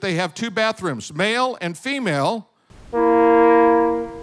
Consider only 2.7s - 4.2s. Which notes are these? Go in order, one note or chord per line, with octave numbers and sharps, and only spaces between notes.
A#3 E4